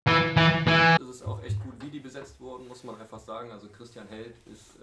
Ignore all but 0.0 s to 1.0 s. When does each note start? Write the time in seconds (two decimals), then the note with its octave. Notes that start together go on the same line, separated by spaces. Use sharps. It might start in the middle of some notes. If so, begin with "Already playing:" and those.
0.08 E3
0.37 E3
0.67 E3